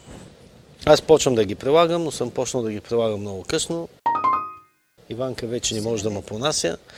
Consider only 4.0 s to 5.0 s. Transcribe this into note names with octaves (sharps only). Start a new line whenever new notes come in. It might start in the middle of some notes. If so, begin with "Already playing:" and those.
A#5
D#6
C6
D#6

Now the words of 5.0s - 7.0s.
Иванка вече не може да ме понася.